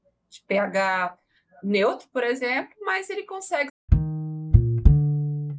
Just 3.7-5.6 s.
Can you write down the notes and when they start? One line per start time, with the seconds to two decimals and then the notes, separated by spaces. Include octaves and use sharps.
3.92 D#3
4.54 A#2
4.85 D3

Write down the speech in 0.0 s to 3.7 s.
de pH neutro, por exemplo, mas ele consegue